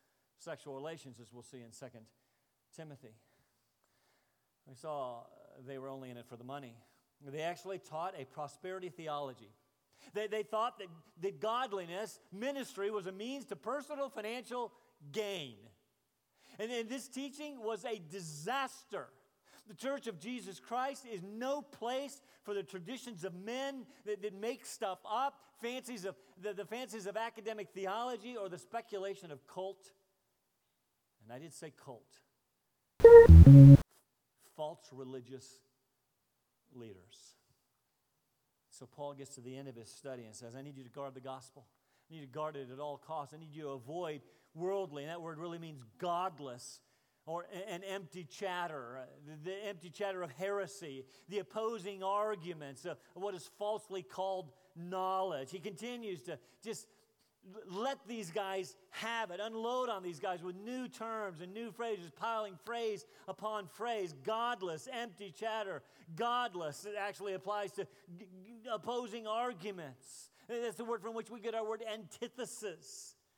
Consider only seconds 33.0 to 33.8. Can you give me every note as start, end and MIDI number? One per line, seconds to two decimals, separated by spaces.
33.04 33.26 70
33.29 33.43 40
33.46 33.75 49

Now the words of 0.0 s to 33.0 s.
sexual relations, as we'll see in 2 Timothy. We saw uh, they were only in it for the money. They actually taught a prosperity theology. They, they thought that, that godliness, ministry, was a means to personal financial gain. And, and this teaching was a disaster. The Church of Jesus Christ is no place for the traditions of men that, that make stuff up, fancies of the, the fancies of academic theology, or the speculation of cult. And I did say cult